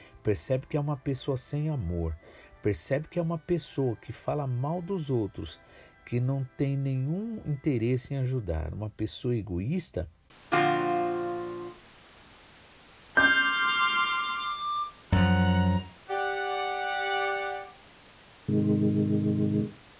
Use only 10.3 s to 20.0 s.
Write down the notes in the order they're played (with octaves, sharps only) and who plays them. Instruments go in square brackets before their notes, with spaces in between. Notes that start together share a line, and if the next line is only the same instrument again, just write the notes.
[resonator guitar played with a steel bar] A#2 D3 F3 C4 F4 F#4
[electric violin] C6 F6 [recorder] D6 [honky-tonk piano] G6
[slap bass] F#2 F3 [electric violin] F#5 [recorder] A#5
[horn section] G4 D5 F#5
[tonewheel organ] G#2 C3 D#3 G#3